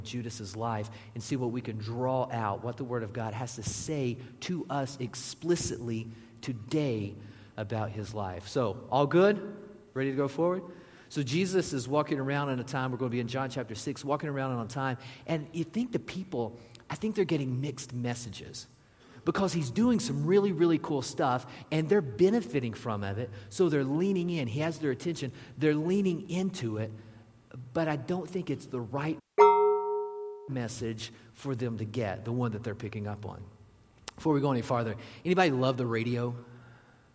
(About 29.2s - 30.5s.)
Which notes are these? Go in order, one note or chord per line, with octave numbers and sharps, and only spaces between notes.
G#4 F#5 A#5 D6 E6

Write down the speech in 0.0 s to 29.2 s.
Judas's life and see what we can draw out, what the Word of God has to say to us explicitly today about his life. So, all good? Ready to go forward? So, Jesus is walking around in a time, we're going to be in John chapter 6, walking around in a time, and you think the people, I think they're getting mixed messages because he's doing some really, really cool stuff and they're benefiting from of it. So they're leaning in. He has their attention. They're leaning into it. But I don't think it's the right